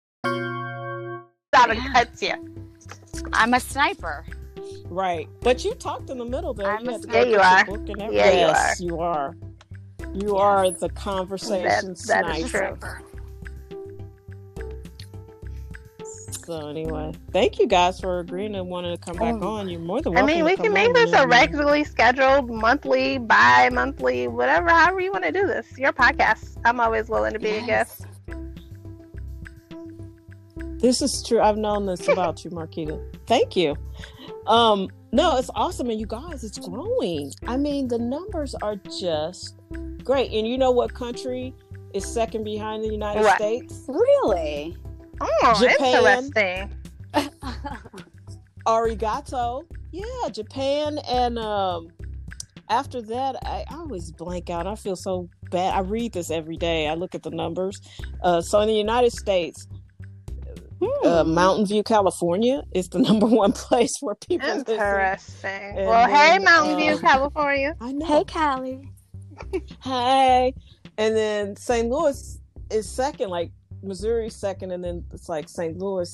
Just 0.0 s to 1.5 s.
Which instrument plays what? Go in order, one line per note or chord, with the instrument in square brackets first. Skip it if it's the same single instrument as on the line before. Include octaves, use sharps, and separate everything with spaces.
[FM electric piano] B2 F4 C#5 F5 C#6 G6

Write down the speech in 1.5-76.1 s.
out and cuts you. I'm a sniper. Right. But you talked in the middle there. I'm you had to go you are. book and everything. Yeah, you yes, you are. You are the conversation That- that is sniper. true. So anyway, thank you guys for agreeing and wanting to come back Oh. on. You're more than welcome. I mean, we can make this a regularly scheduled, monthly, bi-monthly, whatever, however you want to do this. Your podcast. I'm always willing to be a guest. This is true. I've known this about you, Marquita. Thank you. Um, no, it's awesome, and you guys, it's growing. I mean, the numbers are just great. And you know what country is second behind the United What? States? Really? Oh, Japan. interesting. Arigato. Yeah, Japan, and um, after that, I, I always blank out. I feel so bad. I read this every day. I look at the numbers. Uh, so in the United States, uh, Hmm. Mountain View, California, is the number one place where people listen. Interesting. And Well, hey, then, Mountain uh, View, California. I know. Hey, Callie. Hi. And then St. Louis is second, like Missouri second, and then it's like St. Louis